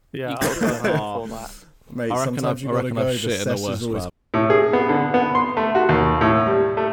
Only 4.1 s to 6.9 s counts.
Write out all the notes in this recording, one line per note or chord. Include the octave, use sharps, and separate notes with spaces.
A2
G#4
B3
D3
B3
C6
A3
F#4
D#2
A2
G3
A3